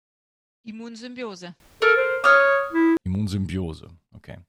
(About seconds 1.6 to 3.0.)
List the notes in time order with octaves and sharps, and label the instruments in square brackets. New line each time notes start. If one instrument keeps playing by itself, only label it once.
[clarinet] A4 [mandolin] A#4
[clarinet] C5
[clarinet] C#5 [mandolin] D#6 F6
[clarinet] E4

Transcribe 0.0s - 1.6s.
Immunsymbiose.